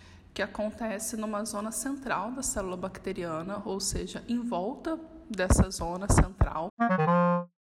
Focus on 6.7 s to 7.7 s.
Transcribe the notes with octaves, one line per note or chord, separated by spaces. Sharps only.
A#3
F#3
D#3
F3